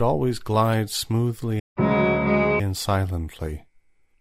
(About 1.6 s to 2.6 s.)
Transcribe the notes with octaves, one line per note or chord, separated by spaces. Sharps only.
D2 C#3 F#3 G#3
G#3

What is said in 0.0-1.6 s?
always glide smoothly